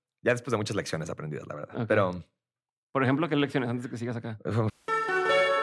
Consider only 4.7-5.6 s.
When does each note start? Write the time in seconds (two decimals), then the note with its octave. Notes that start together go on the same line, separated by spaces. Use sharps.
4.88 A4
5.08 F#4
5.25 A4 C#5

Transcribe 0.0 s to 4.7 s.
Ya después de muchas lecciones aprendidas, la verdad. Pero Por ejemplo, ¿qué lecciones antes de que sigas acá?